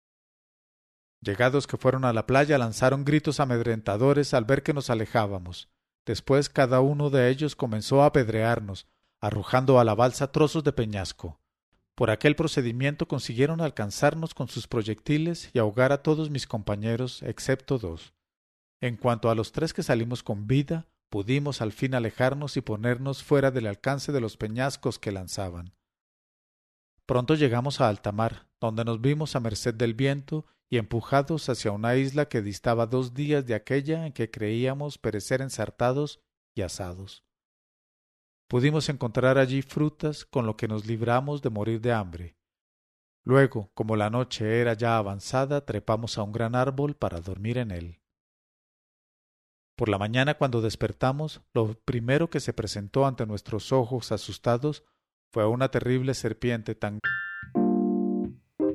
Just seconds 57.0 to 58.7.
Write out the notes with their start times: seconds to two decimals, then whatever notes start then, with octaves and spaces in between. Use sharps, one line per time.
57.04 F6 G6 A6
57.55 G3 A#3 D4 F4
58.60 D#4 G4 C5